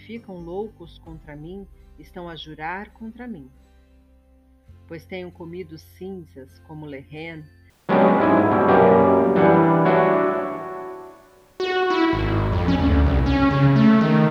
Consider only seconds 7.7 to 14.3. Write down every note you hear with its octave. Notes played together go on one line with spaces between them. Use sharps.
F#3 G#3 B3 C#4 D4 G4
G#2 E4 G#5
B2 G3
F#2 G3 A#3 G4 B4 A#5
E3 G3 D4 F#5
D4 E4 F#4 C#5
F#4
E4
G#1
F2
C#4
D2
C2
C#4
C#3
A3
D#3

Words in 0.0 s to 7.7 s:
ficam loucos contra mim estão a jurar contra mim. Pois tenho comido cinzas como lerren